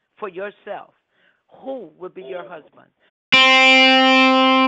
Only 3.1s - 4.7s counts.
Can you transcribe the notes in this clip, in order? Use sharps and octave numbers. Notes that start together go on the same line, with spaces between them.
C4